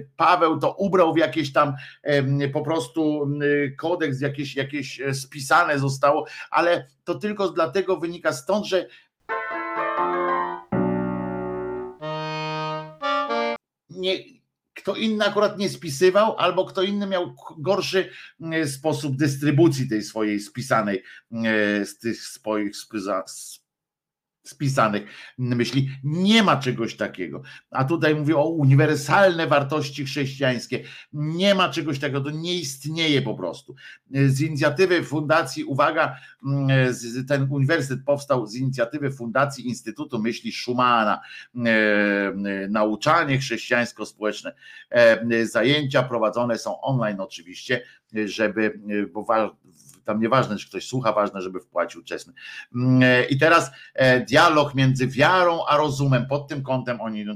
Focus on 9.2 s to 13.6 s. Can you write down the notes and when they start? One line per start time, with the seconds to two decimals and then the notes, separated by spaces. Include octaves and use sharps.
9.29 A4 B4 C5 E5
9.51 E4 B4 E5
9.76 A3 C5 D5 D#5
9.97 F3 C4 D4
10.13 C5
10.28 G5 A#5 B5
10.72 B1 D4
12.02 D#3 D#4
13.03 C#4 D5
13.29 A#3 D4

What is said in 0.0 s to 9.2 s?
Paweł to ubrał w jakieś tam po prostu kodeks, jakieś, jakieś e, spisane zostało, ale to tylko dlatego wynika stąd, że